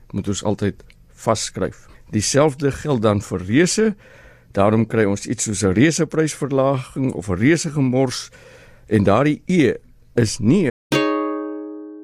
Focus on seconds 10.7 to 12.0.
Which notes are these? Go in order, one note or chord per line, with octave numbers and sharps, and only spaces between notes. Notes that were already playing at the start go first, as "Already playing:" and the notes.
D#4 G#4 C#5